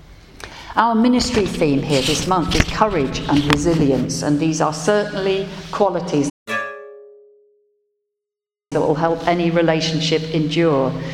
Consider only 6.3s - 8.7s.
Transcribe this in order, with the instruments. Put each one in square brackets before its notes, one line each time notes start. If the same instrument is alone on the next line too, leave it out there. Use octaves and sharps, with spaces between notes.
[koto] G#4 C#5 D5 E5 F5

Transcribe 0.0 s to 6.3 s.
Our ministry theme here this month is courage and resilience, and these are certainly qualities